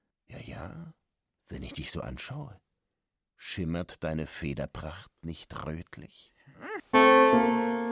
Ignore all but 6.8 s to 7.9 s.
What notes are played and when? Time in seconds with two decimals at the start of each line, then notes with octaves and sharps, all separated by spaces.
6.93 A3 C4
7.33 A#3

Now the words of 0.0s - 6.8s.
ja, ja, wenn ich dich so anschaue, Schimmert deine Federpracht nicht rötlich?